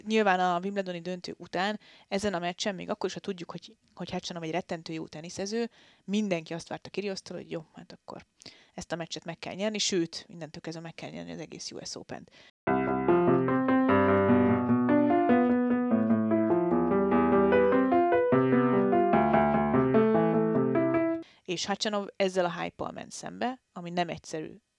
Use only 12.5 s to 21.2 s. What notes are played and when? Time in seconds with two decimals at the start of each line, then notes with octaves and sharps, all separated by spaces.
12.67 C2
12.87 C2
13.08 F3
13.27 C3
13.48 C4
13.68 C4
13.89 G2
14.08 G2
14.28 B2
14.49 B2
14.69 B2
14.89 D4
15.10 F4
15.29 B3
15.49 B3
15.70 B3
15.91 A2
16.10 A2
16.31 E4
16.50 F3
16.71 E2
16.91 G3
17.11 E2
17.32 G3
17.52 B4
17.72 C4
17.92 F4
18.12 B4
18.32 C3
18.52 B3
18.73 G3
18.92 F4
19.13 D2
19.33 D2
19.54 D2
19.74 C3
19.94 A3
20.14 E3
20.33 A3
20.55 C3
20.75 E4
20.94 E4